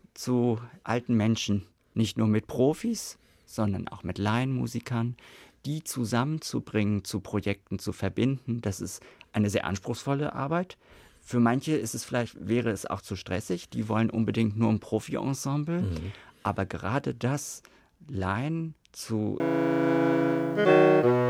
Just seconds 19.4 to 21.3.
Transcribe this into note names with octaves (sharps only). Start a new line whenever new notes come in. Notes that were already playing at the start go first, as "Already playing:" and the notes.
Already playing: C#3 E3
G#3
D#3 F#3
B2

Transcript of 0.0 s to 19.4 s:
zu alten Menschen, nicht nur mit Profis, sondern auch mit Laienmusikern, die zusammenzubringen, zu Projekten zu verbinden. Das ist eine sehr anspruchsvolle Arbeit. Für manche ist es vielleicht, wäre es auch zu stressig. Die wollen unbedingt nur ein Profi-Ensemble. Mhm. Aber gerade das Laien zu